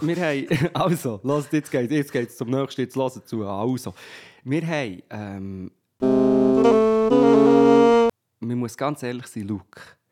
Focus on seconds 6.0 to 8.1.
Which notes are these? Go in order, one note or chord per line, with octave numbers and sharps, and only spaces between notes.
C3 G#3
A3
A#3
A3
C#3 B3
A#3
A3
A#3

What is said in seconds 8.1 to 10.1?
man muss ganz ehrlich sein, Luke,